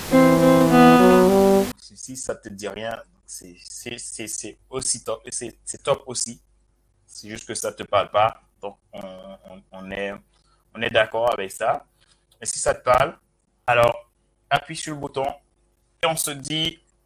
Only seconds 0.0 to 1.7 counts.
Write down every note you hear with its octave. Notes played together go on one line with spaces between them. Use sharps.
E3 C4
C4
B3
F#3
G3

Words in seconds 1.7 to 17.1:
Si, ça ne te dit rien, c'est aussi top. C'est top aussi. C'est juste que ça ne te parle pas. Donc, on, est, on est d'accord avec ça. Et si ça te parle, alors appuie sur le bouton et on se dit